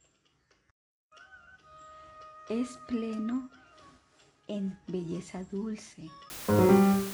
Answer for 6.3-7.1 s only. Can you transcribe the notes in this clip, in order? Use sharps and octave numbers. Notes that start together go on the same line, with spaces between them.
G#2
F#3
G3